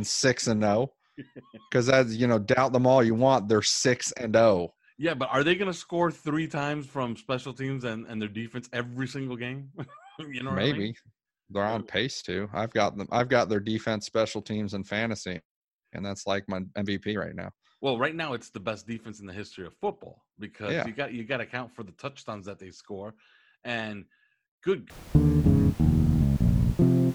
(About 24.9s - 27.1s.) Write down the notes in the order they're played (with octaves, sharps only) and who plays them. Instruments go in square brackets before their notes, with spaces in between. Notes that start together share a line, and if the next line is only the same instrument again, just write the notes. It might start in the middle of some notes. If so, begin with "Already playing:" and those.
[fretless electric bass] D#2 D3
F1 E2 G#2 C#3
F1 D#2
C#2
F1 A#1
C3 F3